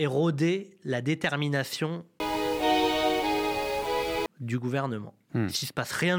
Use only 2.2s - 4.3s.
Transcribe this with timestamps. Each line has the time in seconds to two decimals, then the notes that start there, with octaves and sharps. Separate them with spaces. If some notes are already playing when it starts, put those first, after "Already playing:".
Already playing: D#4 G#4 B4
2.57 D#4 F#4 A#4 D#5 F#5
3.20 D#4 G#4 C#5
3.83 E4 G#4 B4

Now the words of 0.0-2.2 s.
éroder la détermination